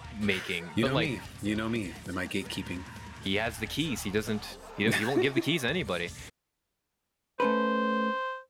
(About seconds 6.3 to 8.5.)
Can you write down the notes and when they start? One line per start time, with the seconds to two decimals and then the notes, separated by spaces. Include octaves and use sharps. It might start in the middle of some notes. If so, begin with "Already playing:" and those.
7.40 A3 C#4 B4 C5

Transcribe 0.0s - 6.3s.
making. You but know like, me. You know me. Am I gatekeeping? he has the keys. He doesn't. He, he won't give the keys to anybody.